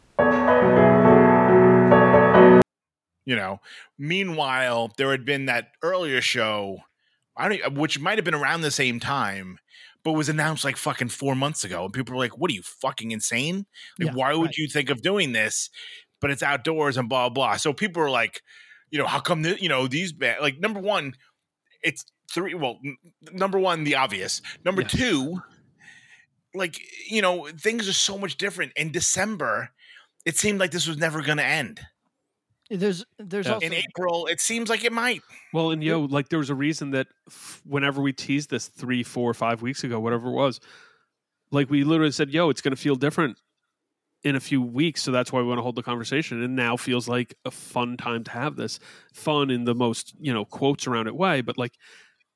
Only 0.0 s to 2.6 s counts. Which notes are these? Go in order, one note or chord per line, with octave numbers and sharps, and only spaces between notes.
E2 A4 C#5
B4 D#5
B2 F#3
E4 G#4
E2 F#4 A4
B2 F#3
E2 A4 C#5
A4 C#5
B2 F#3 B4 D#5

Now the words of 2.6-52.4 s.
You know, meanwhile, there had been that earlier show, I don't, which might have been around the same time, but was announced like fucking four months ago. And people were like, what are you fucking insane? Like, Yeah, why would right. you think of doing this? But it's outdoors and blah, blah. So people are like, you know, how come, you know, these, ba- like, number one, it's three, well, n- number one, the obvious. Number Yes. two, like, you know, things are so much different. In December, it seemed like this was never going to end. there's there's Yeah. also In April, it seems like it might. Well, and yo, like there was a reason that f- whenever we teased this three, four, five weeks ago, whatever it was, like we literally said, "Yo, it's going to feel different in a few weeks," so that's why we want to hold the conversation. And now feels like a fun time to have this fun in the most you know quotes around it way, but like